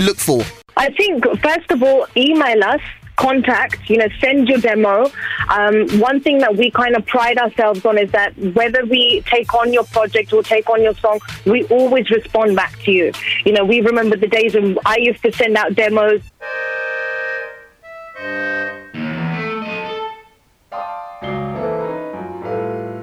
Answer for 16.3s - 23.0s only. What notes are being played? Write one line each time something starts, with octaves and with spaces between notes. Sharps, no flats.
A#4 C5 D5 D#5 G#5
E5
G2 C5 D#5 C#6 G6
D#2
E2
A3
A4 D#5
A4
D5 F5 G5 A5 C6 D#6
C#2 F#2 F#3 D5 C7 G7
E3 A#3 C4 E4 A4 B4
C#4 D#4 B4 A#5 B5
F#2 F4
A2 G3 F4 A4 B4 F5